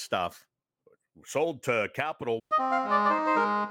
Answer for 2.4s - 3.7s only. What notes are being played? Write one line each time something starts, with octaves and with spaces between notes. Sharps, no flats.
D#5
C4
F5
G#3
D5
D5
D#4 C5
C5
G#3 A#4